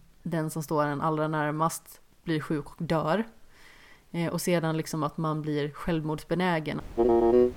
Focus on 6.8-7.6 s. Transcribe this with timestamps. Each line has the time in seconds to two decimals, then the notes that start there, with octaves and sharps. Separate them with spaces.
6.98 A#2
7.04 B2
7.08 A#2
7.21 A#2
7.32 B2